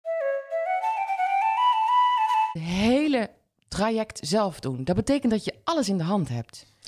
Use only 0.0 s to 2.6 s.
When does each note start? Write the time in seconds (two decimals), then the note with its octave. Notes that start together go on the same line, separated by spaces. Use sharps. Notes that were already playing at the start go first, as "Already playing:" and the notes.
0.05 E5
0.21 C#5
0.51 E5
0.66 F#5
0.82 A5
0.97 G5
1.08 G5
1.18 F#5
1.27 G5
1.42 A5
1.57 B5
1.73 A5
1.88 B5
2.18 A5
2.28 B5
2.34 A5